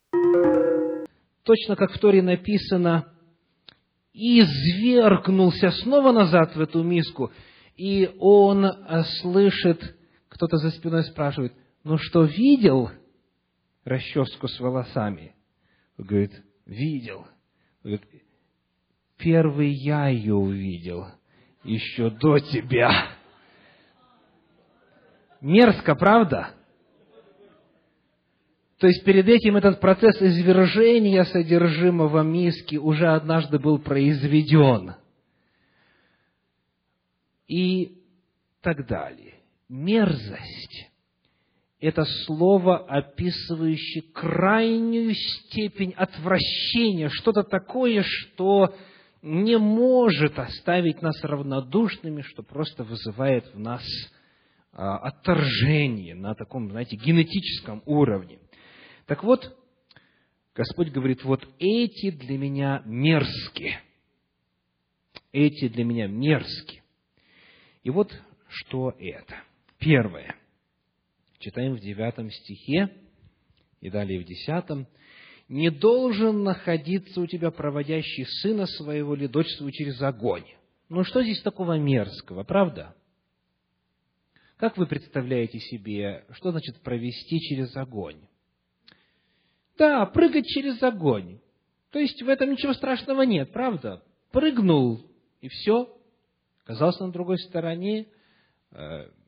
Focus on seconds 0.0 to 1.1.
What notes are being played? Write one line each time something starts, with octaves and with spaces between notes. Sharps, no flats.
F4
F4
C5
D#4
B4